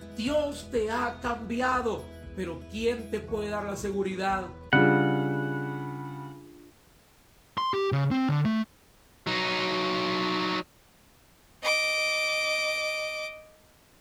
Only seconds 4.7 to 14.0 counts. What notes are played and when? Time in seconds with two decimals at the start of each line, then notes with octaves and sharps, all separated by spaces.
4.73 C#3 G3 D4 F4 G#4 F#5
7.58 C6
7.74 G4
7.92 C#3
8.11 C4
8.29 D3
8.45 A3
9.27 F#3 D#4
11.62 D#5 D6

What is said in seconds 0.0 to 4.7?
Dios te ha cambiado. Pero ¿quién te puede dar la seguridad